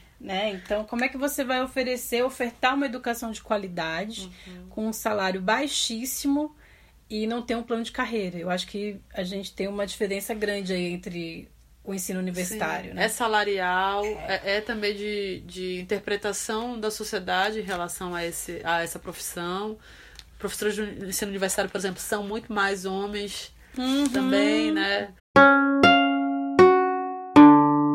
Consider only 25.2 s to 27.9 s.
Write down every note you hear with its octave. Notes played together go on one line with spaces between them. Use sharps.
C#4
F5
F#4
D3